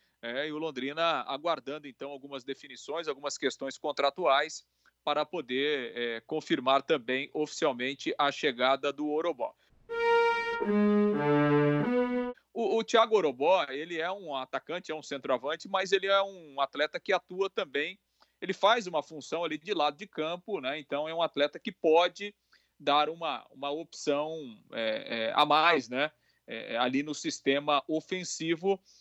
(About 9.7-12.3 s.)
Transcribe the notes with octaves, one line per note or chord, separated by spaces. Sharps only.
A#4
G#3
D3
B3